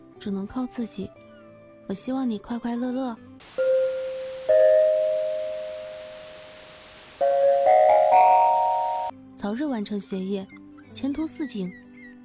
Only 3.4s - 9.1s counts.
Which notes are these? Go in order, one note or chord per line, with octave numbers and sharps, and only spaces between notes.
C5
C5 D#5
C#5 F5
C#5 F5
D#5 F#5
F5 G#5
F#5 A#5